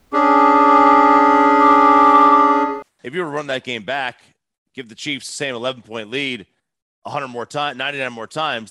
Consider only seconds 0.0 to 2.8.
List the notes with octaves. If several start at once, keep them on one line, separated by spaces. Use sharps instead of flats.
C#4 D4 G#4 D6
D6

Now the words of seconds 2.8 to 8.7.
if you were to run that game back, give the Chiefs the same 11 point lead 100 more times, 99 more times,